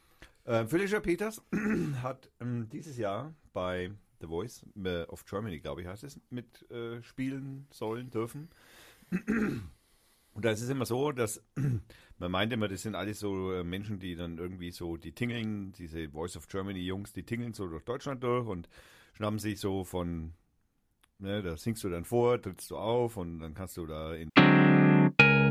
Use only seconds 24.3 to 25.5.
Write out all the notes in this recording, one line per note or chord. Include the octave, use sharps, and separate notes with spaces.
D3 F#3 G#3 C4 D4
C#2 A#4 G#5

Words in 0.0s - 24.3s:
Äh, Felicia Peters hat ähm, dieses Jahr bei The Voice äh, of Germany, glaube ich, heißt es, mit äh, spielen sollen dürfen. Und da ist es immer so, dass man meint immer, das sind alles so äh, Menschen, die dann irgendwie so, die tingeln, diese Voice of Germany Jungs, die tingeln so durch Deutschland durch und schnappen sich so von, ne, da singst du dann vor, trittst du auf und dann kannst du da in